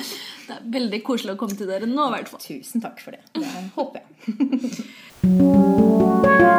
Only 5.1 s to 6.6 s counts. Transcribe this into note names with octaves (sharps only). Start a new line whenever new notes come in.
F#3
C#4
G3
A3
F#4
C#5
F4